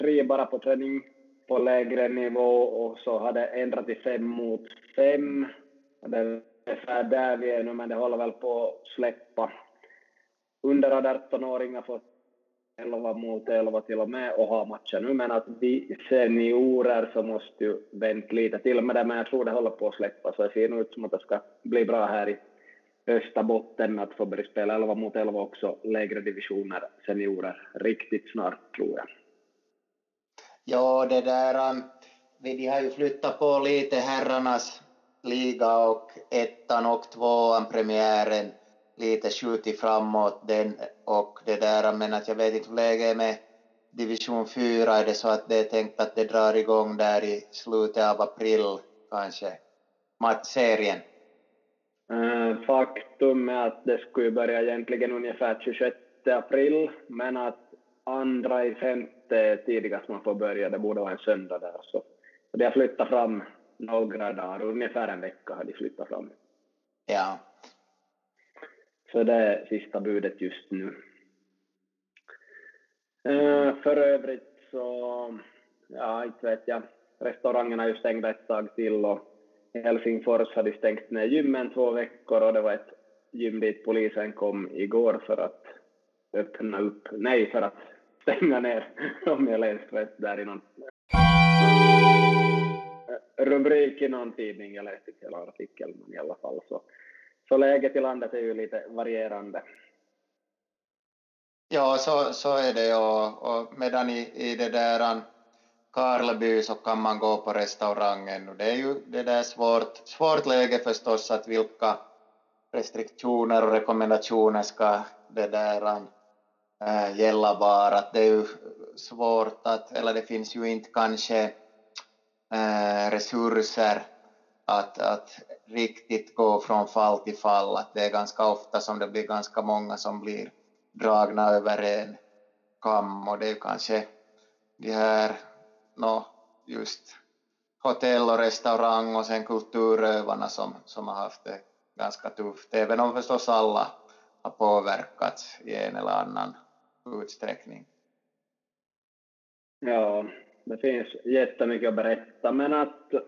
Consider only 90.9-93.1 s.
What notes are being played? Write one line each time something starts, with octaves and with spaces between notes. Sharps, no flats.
E3 F#3 B4 F5 G5 C#6 D7
D#4 G4 G#4